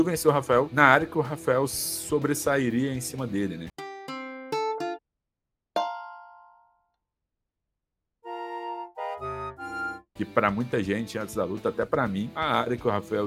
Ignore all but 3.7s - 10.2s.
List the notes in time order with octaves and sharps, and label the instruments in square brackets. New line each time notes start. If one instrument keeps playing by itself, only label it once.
[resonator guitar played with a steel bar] G4
C4
A4
F4
[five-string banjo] F5 [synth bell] A5 A#5 C6
[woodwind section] F4 A#4 F5 A5 A#5
G#4 B4 D#5 F5 G5 A#5
D#2 C3 D#6
C2 G2 C#4 F4 G5 F6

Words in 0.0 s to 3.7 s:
vencer o Rafael na área que o Rafael sobressairia em cima dele, né?